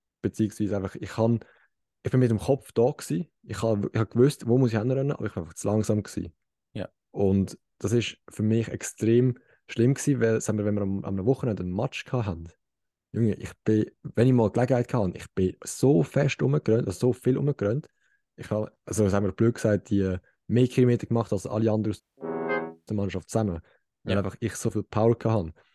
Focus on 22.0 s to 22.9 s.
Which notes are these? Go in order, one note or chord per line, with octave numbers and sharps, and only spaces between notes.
E2 C3 F#3
G#4 C5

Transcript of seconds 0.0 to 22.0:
beziehungsweise einfach, ich kann, ich bin mit dem Kopf da gewesen, ich habe hab gewusst, wo muss ich hinrennen, aber ich war einfach zu langsam gewesen. Ja. Und das ist für mich extrem schlimm gewesen, weil, sagen wir, wenn wir am, am Wochenende einen Match haben, Junge, ich bin, wenn ich mal Gelegenheit hatte, ich bin so fest umgerannt, also so viel umgerannt, ich habe, also sagen wir blöd gesagt, die mehr Kilometer gemacht als alle anderen aus